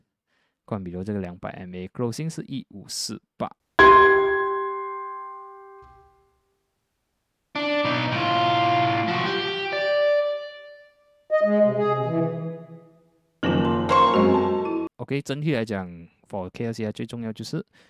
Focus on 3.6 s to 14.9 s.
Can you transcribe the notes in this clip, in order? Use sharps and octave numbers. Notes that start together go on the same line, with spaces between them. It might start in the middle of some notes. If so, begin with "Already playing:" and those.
G4 C6 G#6
D4
B2 D#4
A2 F4
F3 F#4
G4
D5
D#5
G#3
C3
G#4
C3
E3
F#1 D#3 F3 A#3 F4 F#7
C6
A#3 C5 C#6
F#2 G#3 C4 F#4 D#5
F#4 A4 A5
E4